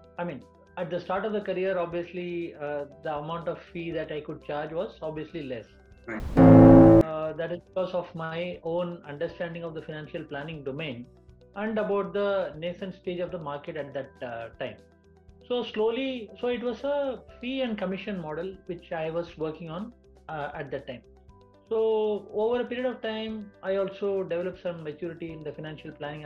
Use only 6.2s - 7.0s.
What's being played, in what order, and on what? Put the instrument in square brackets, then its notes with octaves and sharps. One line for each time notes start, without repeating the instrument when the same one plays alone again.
[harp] A1 [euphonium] C4